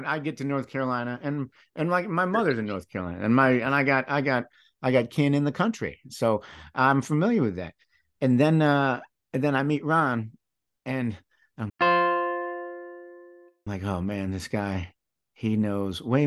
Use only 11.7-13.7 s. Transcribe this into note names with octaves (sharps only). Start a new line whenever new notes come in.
F4 C5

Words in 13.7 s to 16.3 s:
like oh man this guy he knows way